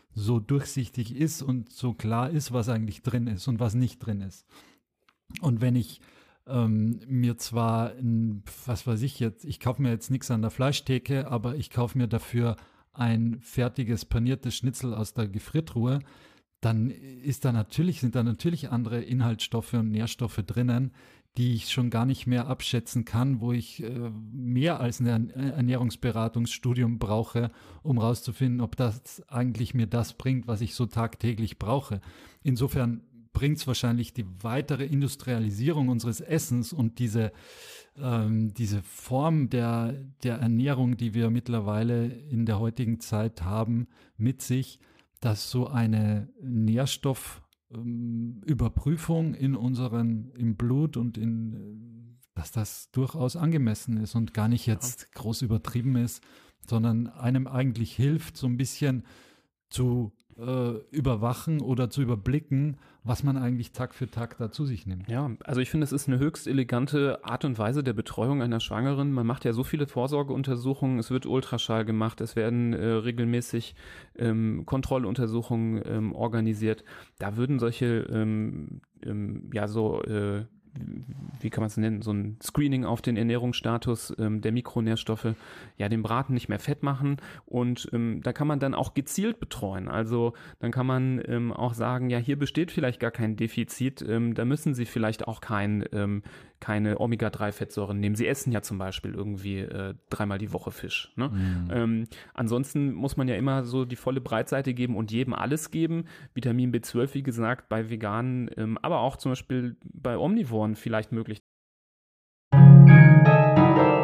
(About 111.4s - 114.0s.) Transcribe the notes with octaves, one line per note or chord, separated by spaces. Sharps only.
C#3 F3
D#3 G#3 D#4 G#6 C#7 D7
A4 D#5 E5 G#5
F#3 G3 D#4 E4
A4 A#4 C5 D5 E5